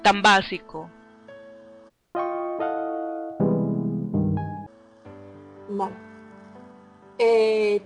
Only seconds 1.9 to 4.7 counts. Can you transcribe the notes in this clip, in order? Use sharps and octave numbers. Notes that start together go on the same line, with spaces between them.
F4 D#5 G5 C#6
E4 A4 D#5 F5 F#5
C3 E3 G3 G#3 B3
C2 G2 D#3
G#5